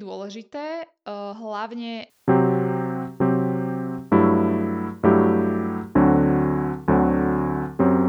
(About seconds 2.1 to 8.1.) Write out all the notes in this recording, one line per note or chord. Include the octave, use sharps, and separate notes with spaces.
C3 F#3 C4 G4
C3 F#3 C4 G4
G2 F#3 A3 E4 G4
G2 F#3 A3 E4 G4
D2 D3 F#3 C4 F#4
D2 D3 F#3 C4 F#4
F#2 F#3 C4 G4